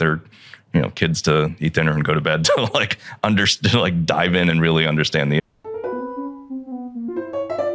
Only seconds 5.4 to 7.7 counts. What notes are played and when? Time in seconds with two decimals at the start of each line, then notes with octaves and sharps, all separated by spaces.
5.64 A4
5.74 A#4
5.84 F#4 B4
5.93 B3
6.00 C4
6.16 C#4
6.50 C4
6.66 C4
6.71 B3
6.95 A#3
7.08 F4
7.16 E4 C5
7.33 C#5
7.50 F4 E5
7.59 D5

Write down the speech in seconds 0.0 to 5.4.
their you know kids to eat dinner and go to bed to like understand like dive in and really understand the